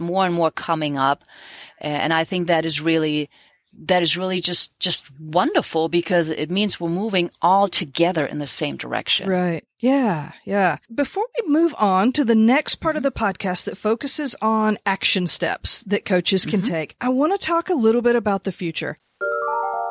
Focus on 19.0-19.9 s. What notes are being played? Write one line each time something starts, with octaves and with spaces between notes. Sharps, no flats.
G4 A#4 D5 F6
E6
D6
A5
A#5
G5
F5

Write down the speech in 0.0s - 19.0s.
more and more coming up. And I think that is really, that is really just, just wonderful because it means we're moving all together in the same direction. Right. Yeah. Yeah. Before we move on to the next part of the podcast that focuses on action steps that coaches can mm-hmm. take, I want to talk a little bit about the future.